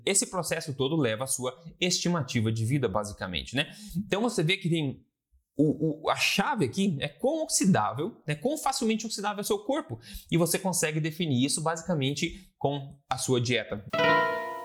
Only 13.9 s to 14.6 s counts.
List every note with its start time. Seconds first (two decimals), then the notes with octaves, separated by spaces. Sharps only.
13.93 E5
13.98 B4
14.03 A#4
14.09 F4